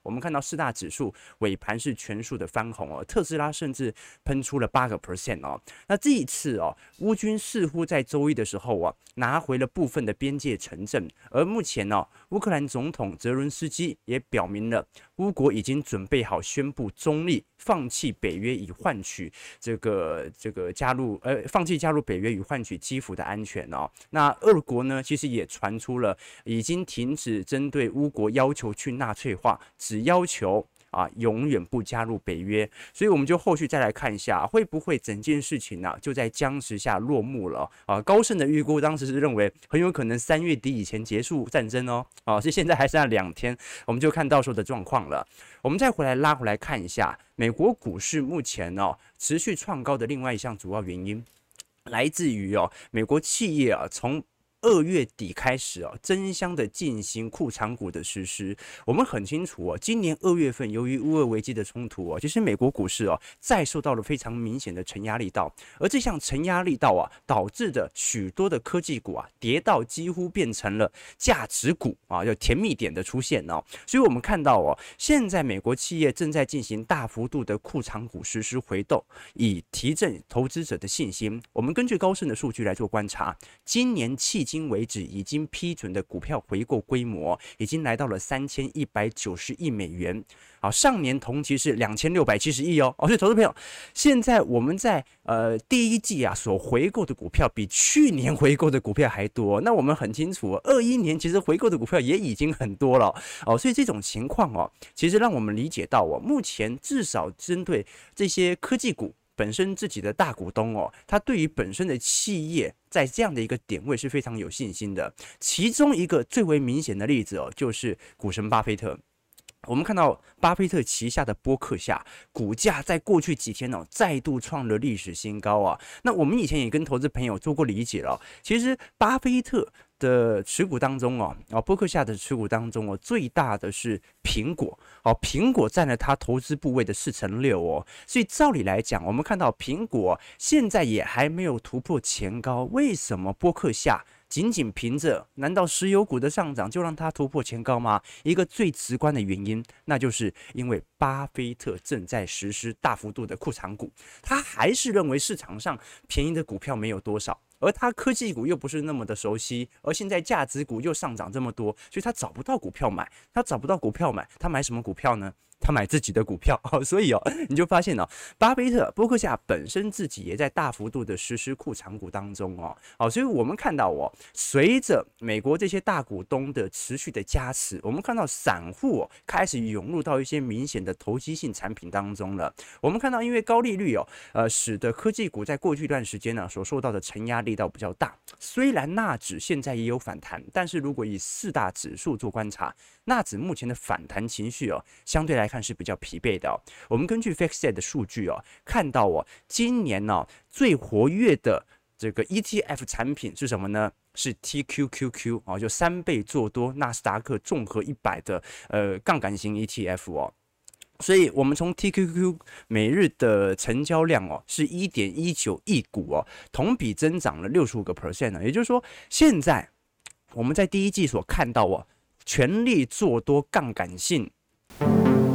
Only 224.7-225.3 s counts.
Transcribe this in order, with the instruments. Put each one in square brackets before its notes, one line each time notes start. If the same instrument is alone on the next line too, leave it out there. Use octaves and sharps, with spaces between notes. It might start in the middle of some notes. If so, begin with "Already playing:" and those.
[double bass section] G2 F#3 A3 C4 [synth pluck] D3
[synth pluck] C3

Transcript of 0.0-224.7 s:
我们看到四大指数尾盘是全数的翻红哦，特斯拉甚至 喷出了八个 percent 哦。那这一次哦，乌军似乎在周一的时候啊，拿回了部分的边界城镇。而目前呢，乌克兰总统泽伦斯基也表明了，乌国已经准备好宣布中立，放弃北约以换取这个这个加入，呃，放弃加入北约以换取基辅的安全哦。那俄国呢，其实也传出。出了已经停止针对乌国要求去纳粹化，只要求啊永远不加入北约，所以我们就后续再来看一下，会不会整件事情呢、就在僵持下落幕了啊？高盛的预估当时是认为很有可能三月底以前结束战争哦，啊，所以现在还剩下两天，我们就看到时候的状况了。我们再回来拉回来看一下美国股市目前呢、哦、持续创高的另外一项主要原因，来自于哦美国企业啊从。二月底开始啊，争相的进行库藏股的实施。我们很清楚哦，今年二月份由于乌俄危机的冲突哦，其实美国股市哦再受到了非常明显的承压力道，而这项承压力道啊，导致的许多的科技股啊跌到几乎变成了价值股啊，要甜蜜点的出现哦。所以我们看到哦，现在美国企业正在进行大幅度的库藏股实施回购，以提振投资者的信心。我们根据高盛的数据来做观察，今年迄今今为止，已经批准的股票回购规模已经来到了三千一百九十亿美元。好，上年同期是两千六百七十亿哦。哦，所以投资朋友，现在我们在呃第一季啊所回购的股票比去年回购的股票还多。那我们很清楚，二一年其实回购的股票也已经很多了哦。所以这种情况哦，其实让我们理解到哦，目前至少针对这些科技股。本身自己的大股东哦，他对于本身的企业在这样的一个点位是非常有信心的。其中一个最为明显的例子哦，就是股神巴菲特。我们看到巴菲特旗下的波克夏股价在过去几天哦，再度创了历史新高啊。那我们以前也跟投资朋友做过理解了，其实巴菲特。的持股当中哦，啊，波克夏的持股当中哦，最大的是苹果哦，苹果占了他投资部位的四成六哦，所以照理来讲，我们看到苹果现在也还没有突破前高，为什么波克夏仅仅凭着难道石油股的上涨就让它突破前高吗？一个最直观的原因，那就是因为巴菲特正在实施大幅度的库藏股，他还是认为市场上便宜的股票没有多少。而他科技股又不是那么的熟悉，而现在价值股又上涨这么多，所以他找不到股票买，他找不到股票买，他买什么股票呢？他买自己的股票， 所以哦，你就发现哦，巴菲特、波克夏本身自己也在大幅度的实施库藏股当中哦，好，所以我们看到哦，随着美国这些大股东的持续的加持，我们看到散户开始涌入到一些明显的投机性产品当中了。我们看到，因为高利率哦，呃，使得科技股在过去一段时间呢所受到的承压力道比较大。虽然纳指现在也有反弹，但是如果以四大指数做观察，纳指目前的反弹情绪哦，相对来。看是比较疲惫的哦。我们根据 FactSet 的数据哦，看到哦，今年呢最活跃的 这个 ETF 产品是什么呢？是 TQQQ 啊，就三倍做多纳斯达克综合一百的呃杠杆型 ETF 哦。所以，我们从 TQQQ 每日的成交量哦，是一点一九亿股哦，同比增长了六十五个 percent 呢。也就是说，现在我们在第一季所看到哦，全力做多杠杆性。